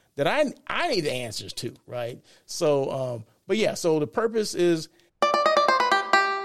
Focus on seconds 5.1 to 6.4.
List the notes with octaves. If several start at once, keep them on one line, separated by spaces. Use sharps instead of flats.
D5
D5
D#5
D5
C5
B4
G4
G4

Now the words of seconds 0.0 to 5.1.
that I I need the answers to, right? So, um, but yeah, so the purpose is